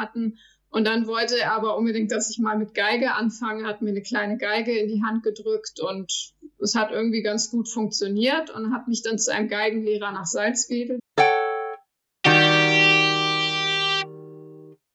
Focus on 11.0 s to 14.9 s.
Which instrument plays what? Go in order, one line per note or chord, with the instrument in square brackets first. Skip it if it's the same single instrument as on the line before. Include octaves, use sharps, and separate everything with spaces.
[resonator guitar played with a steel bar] A4 C#5 F#5 G5
[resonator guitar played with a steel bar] D#3 G3 F#4 [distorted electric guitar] G4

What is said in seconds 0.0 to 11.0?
hatten. Und dann wollte er aber unbedingt, dass ich mal mit Geige anfange, hat mir eine kleine Geige in die Hand gedrückt und es hat irgendwie ganz gut funktioniert und hat mich dann zu einem Geigenlehrer nach Salzwedel